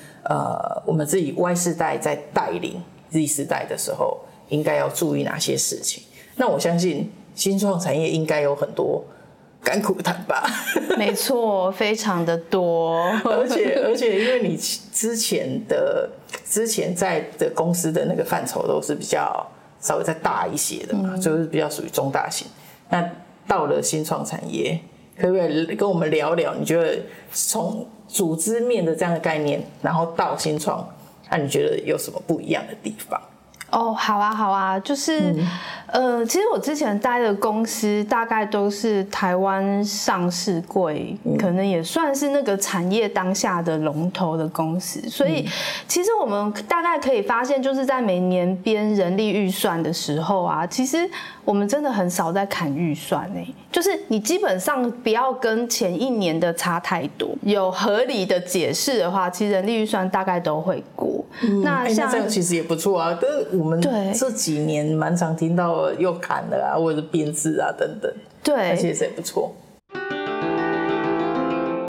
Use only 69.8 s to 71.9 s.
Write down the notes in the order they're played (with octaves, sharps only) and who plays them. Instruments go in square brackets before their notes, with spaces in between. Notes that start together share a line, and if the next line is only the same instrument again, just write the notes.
[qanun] F#4 [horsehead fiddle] G4
[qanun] D4
A3
E3
F#4
D4
A3
E3
F4
C4
A3
F3